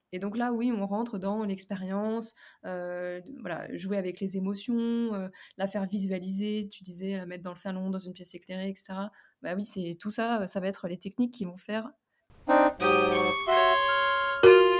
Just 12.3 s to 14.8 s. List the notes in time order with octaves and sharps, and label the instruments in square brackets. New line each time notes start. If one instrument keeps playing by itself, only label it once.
[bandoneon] C4 D4 D#4
[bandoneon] G#2 F#3 [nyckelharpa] G4 D#6
[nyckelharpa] C#6
[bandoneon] F#4 E5 [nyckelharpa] C#5 C6
[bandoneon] F6
[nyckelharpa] F4 [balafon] F#4 A#4